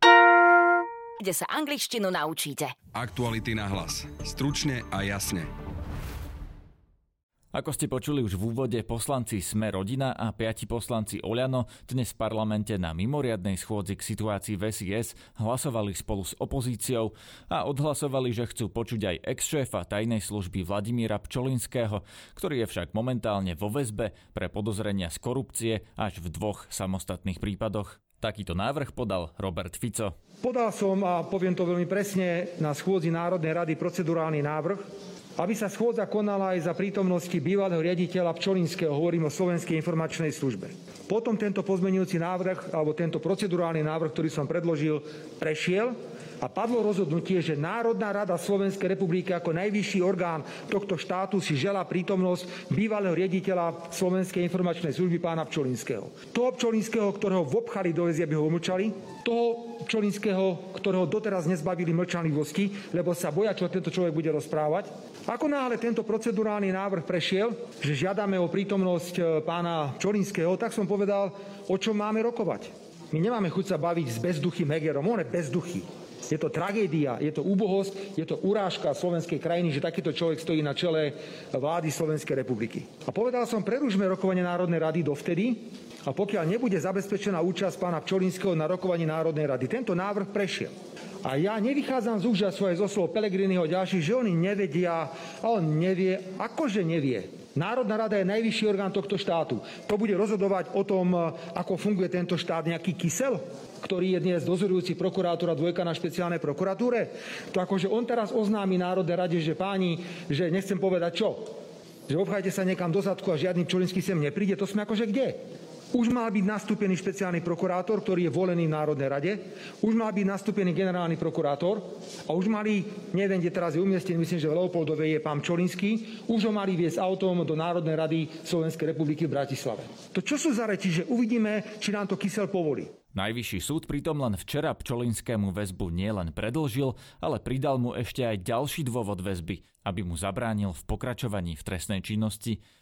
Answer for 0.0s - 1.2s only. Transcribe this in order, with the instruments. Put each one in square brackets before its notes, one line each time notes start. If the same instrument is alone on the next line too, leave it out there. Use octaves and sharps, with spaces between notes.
[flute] F4 [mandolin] A#4 A#5 F#6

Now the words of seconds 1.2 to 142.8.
kde sa angličtinu naučíte. Aktuality na hlas. Stručne a jasne. Ako ste počuli už v úvode, poslanci Sme rodina a piati poslanci Oľano dnes v parlamente na mimoriadnej schôdzi k situácii v SIS hlasovali spolu s opozíciou a odhlasovali, že chcú počuť aj ex-šéfa tajnej služby Vladimíra Pčolinského, ktorý je však momentálne vo väzbe pre podozrenia z korupcie až v dvoch samostatných prípadoch. Takýto návrh podal Robert Fico. Podal som, a poviem to veľmi presne, na schôdzi Národnej rady procedurálny návrh, aby sa schôdza konala aj za prítomnosti bývalého riaditeľa Pčolinského, hovorím o Slovenskej informačnej službe. Potom tento pozmenujúci návrh, alebo tento procedurálny návrh, ktorý som predložil, prešiel a padlo rozhodnutie, že Národná rada Slovenskej republiky ako najvyšší orgán tohto štátu si žela prítomnosť bývalého riaditeľa Slovenskej informačnej služby pána Pčolinského. Toho Pčolinského, ktorého vobchali do väzia, by ho umlčali, toho Pčolinského, ktorého doteraz nezbavili mlčanlivosti, lebo sa boja, čo tento človek bude rozprávať. Ako náhle tento procedurálny návrh prešiel, že žiadame o prítomnosť e, pána Čolinského, tak som povedal, o čom máme rokovať. My nemáme chuť sa baviť s bezduchým Hegerom, on je bezduchý. Je to tragédia, je to úbohosť, je to urážka slovenskej krajiny, že takýto človek stojí na čele vlády Slovenskej republiky. A povedal som, prerušme rokovanie Národnej rady dovtedy, a pokiaľ nebude zabezpečená účasť pána Pčolinského na rokovaní Národnej rady. Tento návrh prešiel. A ja nevychádzam z úžasu aj zo slov Pelegriniho ďalších, že oni nevedia, a on nevie, akože nevie. Národná rada je najvyšší orgán tohto štátu. To bude rozhodovať o tom, ako funguje tento štát nejaký kysel ktorý je dnes dozorujúci prokurátora dvojka na špeciálnej prokuratúre. To akože on teraz oznámi Národnej rade, že páni, že nechcem povedať čo, že obchajte sa niekam do zadku a žiadny Čolinský sem nepríde, to sme akože kde? Už mal byť nastúpený špeciálny prokurátor, ktorý je volený v Národnej rade. Už mal byť nastúpený generálny prokurátor. A už mali, neviem, kde teraz je umiestnený, myslím, že v Leopoldove je pán Čolinský, už ho mali viesť autom do Národnej rady Slovenskej republiky v Bratislave. To čo sú za reči, že uvidíme, či nám to kysel povolí. Najvyšší súd pritom len včera Pčolinskému väzbu nielen predlžil, ale pridal mu ešte aj ďalší dôvod väzby, aby mu zabránil v pokračovaní v trestnej činnosti.